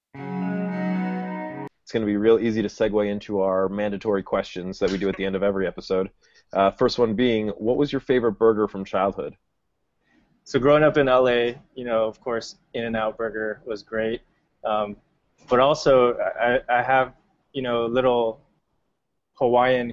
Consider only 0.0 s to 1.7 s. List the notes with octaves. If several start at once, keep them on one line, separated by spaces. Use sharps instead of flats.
C#3 F#3
G#3
F#3 D#4
B3
D#4
C#3